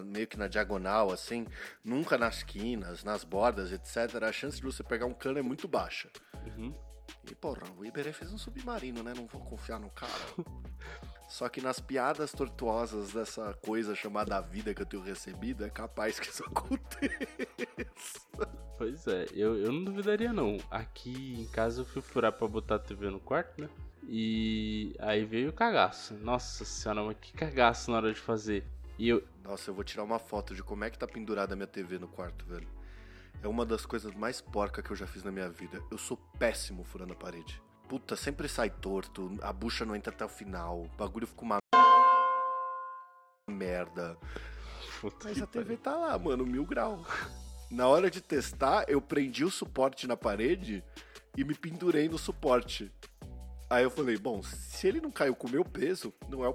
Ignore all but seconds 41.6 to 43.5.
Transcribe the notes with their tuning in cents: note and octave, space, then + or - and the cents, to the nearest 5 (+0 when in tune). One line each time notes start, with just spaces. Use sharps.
C5 +0 F5 +40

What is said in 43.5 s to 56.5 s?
merda. Puta Mas a TV tá lá, mano, mil grau. Na hora de testar, eu prendi o suporte na parede e me pendurei no suporte. Aí eu falei, bom, se ele não caiu com o meu peso, não é o